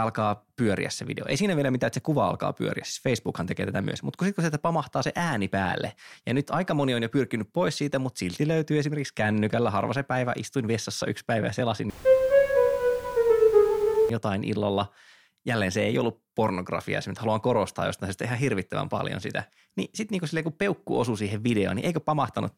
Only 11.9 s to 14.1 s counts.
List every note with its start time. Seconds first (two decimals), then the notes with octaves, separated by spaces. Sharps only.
12.05 C5
12.30 C#5
12.55 B4
12.79 B4
13.04 B4
13.16 A#4
13.29 A4
13.53 G#4
13.70 A4
13.86 A4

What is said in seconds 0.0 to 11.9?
alkaa pyöriä se video. Ei siinä vielä mitään, että se kuva alkaa pyöriä. Siis Facebookhan tekee tätä myös. Mutta kun sitten kun sieltä pamahtaa se ääni päälle, ja nyt aika moni on jo pyrkinyt pois siitä, mutta silti löytyy esimerkiksi kännykällä. Harva se päivä, istuin vessassa yksi päivä ja selasin